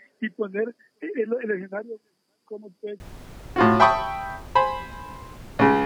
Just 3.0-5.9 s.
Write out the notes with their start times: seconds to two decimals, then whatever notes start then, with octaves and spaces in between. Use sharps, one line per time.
3.56 A2 F4 F#4
3.80 E5 G5 A5 B5 C#6 D#6
4.55 C5 G#5 B5
5.59 C#2 C#3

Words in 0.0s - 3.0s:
y poner el, el escenario como,